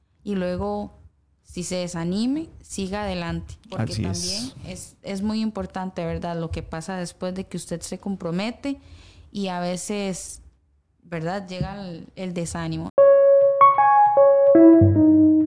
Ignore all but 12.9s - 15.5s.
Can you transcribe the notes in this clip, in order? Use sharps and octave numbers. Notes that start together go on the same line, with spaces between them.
C#5
C#6
G#5
C#5
E4
G2
D#4